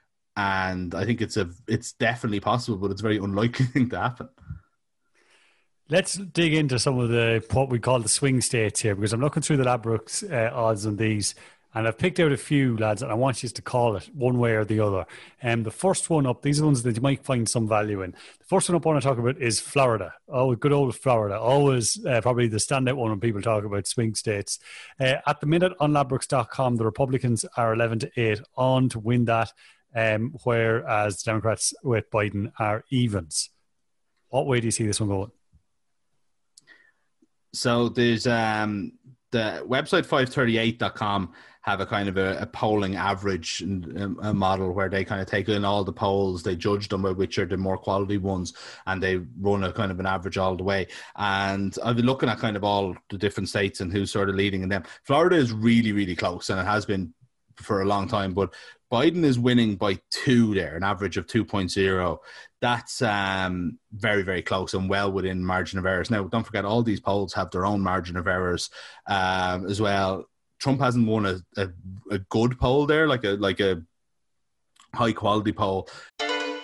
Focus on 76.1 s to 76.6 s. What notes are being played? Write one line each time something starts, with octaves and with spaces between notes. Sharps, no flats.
D4 A4 F5
B4
B4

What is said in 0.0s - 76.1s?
And I think it's a it's definitely possible, but it's a very unlikely thing to happen. Let's dig into some of the what we call the swing states here, because I'm looking through the Ladbrokes uh, odds on these, and I've picked out a few lads, and I want you to call it one way or the other. And um, the first one up, these are ones that you might find some value in. The first one up I want to talk about is Florida. Oh, good old Florida. Always uh, probably the standout one when people talk about swing states. Uh, at the minute on Ladbrokes.com, the Republicans are 11 to 8 on to win that, um, whereas the Democrats with Biden are evens. What way do you see this one going? So there's um, the website 538.com have a kind of a, a polling average um, a model where they kind of take in all the polls, they judge them by which are the more quality ones, and they run a kind of an average all the way. And I've been looking at kind of all the different states and who's sort of leading in them. Florida is really, really close, and it has been for a long time, but Biden is winning by two there, an average of 2.0. That's um, very, very close and well within margin of errors. Now, don't forget, all these polls have their own margin of errors um, as well. Trump hasn't won a, a, a good poll there, like a like a high quality poll